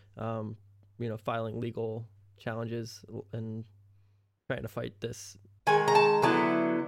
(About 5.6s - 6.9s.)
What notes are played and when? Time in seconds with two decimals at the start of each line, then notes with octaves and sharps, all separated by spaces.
5.67 D#3 G#3 G#5
5.88 A#5
5.95 A5
6.22 D3 F#3 B3 E4 A5